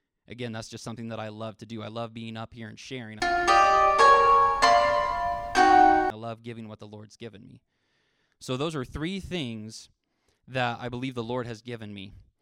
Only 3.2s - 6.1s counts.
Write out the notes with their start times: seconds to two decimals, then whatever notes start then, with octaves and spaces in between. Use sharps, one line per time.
3.22 F4
3.48 G4 D5 D#5
3.99 A#4 C#5 G#5
4.62 D5 F5 B5 C6
5.55 D#4 F#4 G5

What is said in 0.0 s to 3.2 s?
Again, that's just something that I love to do. I love being up here and sharing.